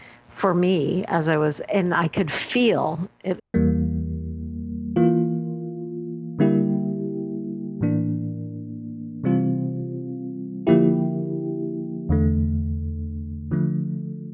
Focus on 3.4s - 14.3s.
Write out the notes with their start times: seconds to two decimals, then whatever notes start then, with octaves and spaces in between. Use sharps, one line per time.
3.54 E2 E3 G3 A#3
4.96 E3 A#3 F4
6.39 D3 G3 A#3 E4 G4
7.81 A2 E3 A#3 D4
9.24 C3 E3 G3 C4 F4
10.67 D3 F3 A#3 E4 G4
12.09 E2 D3 A3
13.51 D3 F3 A3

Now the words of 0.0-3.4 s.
for me as I was, and I could feel it.